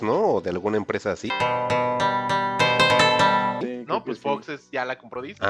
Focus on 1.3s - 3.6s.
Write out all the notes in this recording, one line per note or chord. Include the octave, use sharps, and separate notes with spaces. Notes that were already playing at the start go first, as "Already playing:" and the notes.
Already playing: G3 C5
B2
B2
G3
G3
B2 C5
C5
B2
A4
G3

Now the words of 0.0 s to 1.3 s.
¿no? O de alguna empresa así.